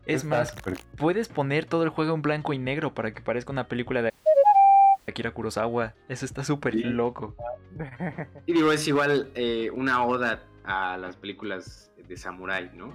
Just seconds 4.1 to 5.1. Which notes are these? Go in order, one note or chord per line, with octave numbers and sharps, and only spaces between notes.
D#5
C#5
G#5
G5